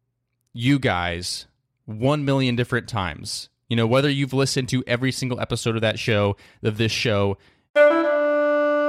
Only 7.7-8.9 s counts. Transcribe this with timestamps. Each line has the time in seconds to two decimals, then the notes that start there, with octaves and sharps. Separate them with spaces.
7.76 D4
7.90 E4
8.03 D4